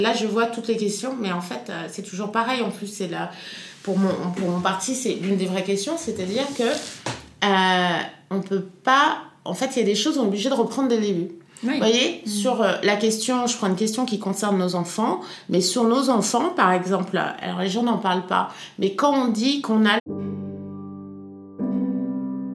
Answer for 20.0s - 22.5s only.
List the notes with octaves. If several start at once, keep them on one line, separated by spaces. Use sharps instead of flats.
G2 D3 G3 D4 G4
C3 G3 B3